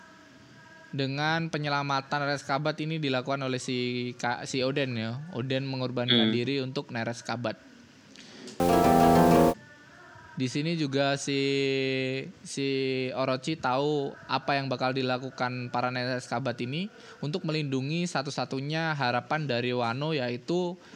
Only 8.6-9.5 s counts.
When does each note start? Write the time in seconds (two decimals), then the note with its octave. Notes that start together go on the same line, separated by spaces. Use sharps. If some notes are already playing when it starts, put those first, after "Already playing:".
Already playing: F2 C4
8.69 A#3 E4
8.84 E2 G3
9.00 A#3 E4
9.15 F3
9.31 A#3 C#4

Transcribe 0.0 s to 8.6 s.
dengan penyelamatan Nereskabat ini dilakukan oleh si si Oden ya. Oden mengorbankan diri untuk Nereskabat.